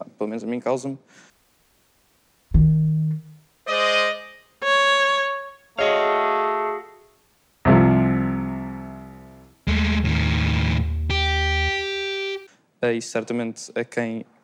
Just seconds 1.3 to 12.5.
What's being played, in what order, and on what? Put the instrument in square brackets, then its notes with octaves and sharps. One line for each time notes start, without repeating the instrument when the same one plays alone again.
[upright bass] D#3
[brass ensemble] G#3 C5 D5 D#5
[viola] C#5
[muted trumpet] A3 [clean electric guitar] F#4 F5 [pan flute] G#4 [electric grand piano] C#5 D#5
[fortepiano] C2 C3 F3
[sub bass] D#2 [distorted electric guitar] G#3 A3
[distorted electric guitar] A2 D#3
G4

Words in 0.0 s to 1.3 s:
pelo menos a mim causa-me,